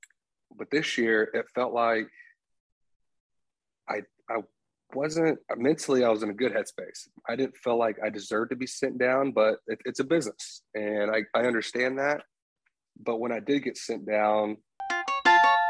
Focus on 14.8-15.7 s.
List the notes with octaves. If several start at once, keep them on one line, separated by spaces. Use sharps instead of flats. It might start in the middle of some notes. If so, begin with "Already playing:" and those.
Already playing: G5
F4
C#5
F4 F5 A5
C#5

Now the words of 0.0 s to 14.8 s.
but this year it felt like I, I wasn't mentally, I was in a good headspace. I didn't feel like I deserved to be sent down, but it, it's a business and I, I understand that. But when I did get sent down,